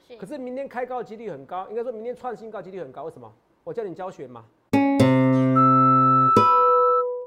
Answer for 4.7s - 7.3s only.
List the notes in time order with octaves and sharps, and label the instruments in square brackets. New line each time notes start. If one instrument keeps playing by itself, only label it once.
[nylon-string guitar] C#4
C3
[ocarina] E6
[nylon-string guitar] B4